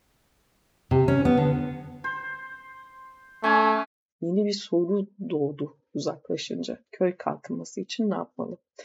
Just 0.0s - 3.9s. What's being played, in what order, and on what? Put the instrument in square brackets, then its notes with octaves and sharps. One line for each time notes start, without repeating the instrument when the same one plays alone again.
[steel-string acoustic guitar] C3
C#4
B3
D3
[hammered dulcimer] C5
[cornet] A3 [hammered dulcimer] C#4 G#5 C6